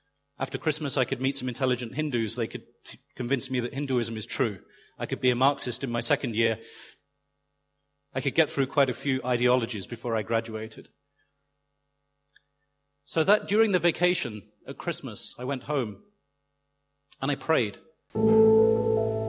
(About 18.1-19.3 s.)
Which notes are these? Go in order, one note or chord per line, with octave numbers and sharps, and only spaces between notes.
A1 A2 G#3 A4
A4
A4
B4
A4
E5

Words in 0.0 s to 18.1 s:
After Christmas, I could meet some intelligent Hindus. They could t- convince me that Hinduism is true. I could be a Marxist in my second year. I could get through quite a few ideologies before I graduated. So that during the vacation at Christmas, I went home and I prayed